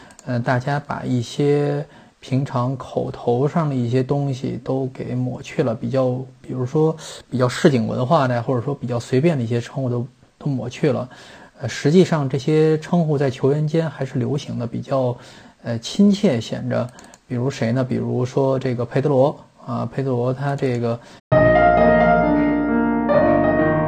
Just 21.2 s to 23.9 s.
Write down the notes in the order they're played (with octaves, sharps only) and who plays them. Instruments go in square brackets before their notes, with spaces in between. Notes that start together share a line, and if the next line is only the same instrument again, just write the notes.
[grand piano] A#1 [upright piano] D#5
[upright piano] F5
[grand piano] A#3 [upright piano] D#5
[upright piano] F5
[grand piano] D4
A#3
[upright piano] D5
[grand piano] G1 [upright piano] D#5
[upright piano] D#5
[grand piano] D#3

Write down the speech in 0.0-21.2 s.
嗯，大家把一些。平常口头上的一些东西都给抹去了，比较，比如说比较市井文化的，或者说比较随便的一些称呼都都抹去了。呃，实际上这些称呼在球员间还是流行的，比较呃亲切，显着。比如谁呢？比如说这个佩德罗啊，佩德罗他这个